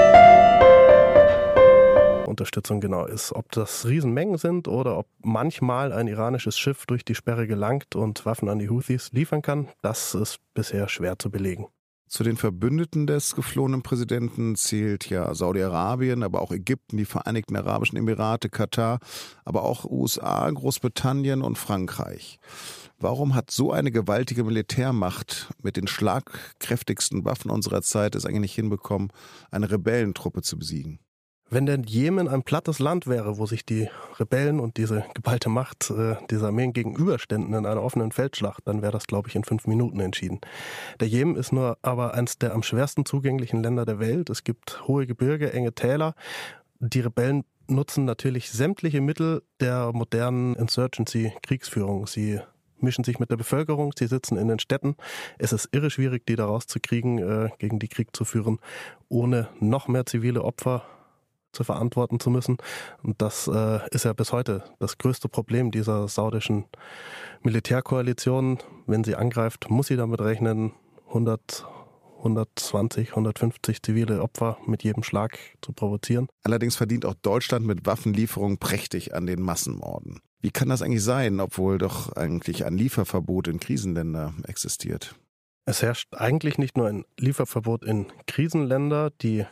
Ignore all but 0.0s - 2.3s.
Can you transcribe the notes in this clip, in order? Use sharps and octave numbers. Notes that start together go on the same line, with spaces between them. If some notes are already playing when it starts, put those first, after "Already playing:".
Already playing: D5 E5
F5
C5
D5
D5
C5
D5